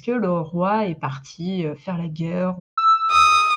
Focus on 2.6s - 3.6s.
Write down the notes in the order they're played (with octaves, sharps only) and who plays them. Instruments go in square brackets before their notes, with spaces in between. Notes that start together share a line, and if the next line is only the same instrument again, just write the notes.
[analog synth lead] E6
[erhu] D#6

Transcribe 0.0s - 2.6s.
que le roi est parti euh, faire la guerre